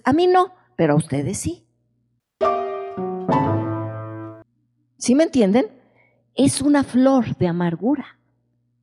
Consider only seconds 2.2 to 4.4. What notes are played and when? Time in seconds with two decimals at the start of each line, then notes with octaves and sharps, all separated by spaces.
2.41 G4 D#5 F5 D6
2.97 F#3
3.29 G#1 C#3 C4 A5 B5
3.46 A2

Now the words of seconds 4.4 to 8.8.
¿Sí me entienden? Es una flor de amargura.